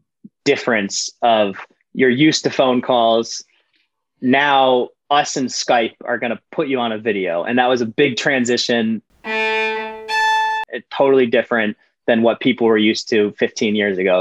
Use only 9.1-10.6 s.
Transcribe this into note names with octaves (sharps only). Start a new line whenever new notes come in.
A3
A5